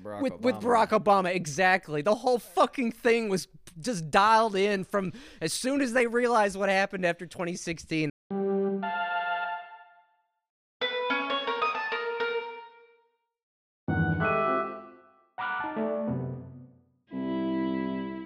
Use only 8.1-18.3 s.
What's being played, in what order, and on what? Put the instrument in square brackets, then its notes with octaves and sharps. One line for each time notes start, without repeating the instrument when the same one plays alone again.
[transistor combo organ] G3
F5 A5
[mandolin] B4
C#4
C#5
A#4
D#6
A5
A#4
A#4
[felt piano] E2 [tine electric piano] G2 D#3 E3 [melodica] F#5
[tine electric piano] G#3 A4 C#6 [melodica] G4 E5 [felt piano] F#6 D#7
[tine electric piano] C4 F4 F#4
[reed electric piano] F#5 A#5 B5 D6 F6 F#6
D#4 A5
A3 D5
F#2 C3 B3
[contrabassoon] C2 [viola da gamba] E4